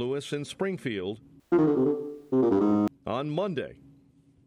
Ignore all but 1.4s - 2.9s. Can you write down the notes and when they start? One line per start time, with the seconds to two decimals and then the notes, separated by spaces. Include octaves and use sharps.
1.52 F3
1.58 D#3
1.67 D3
1.77 C3
1.85 D3
2.32 C3
2.42 A#2
2.51 G2
2.60 G#2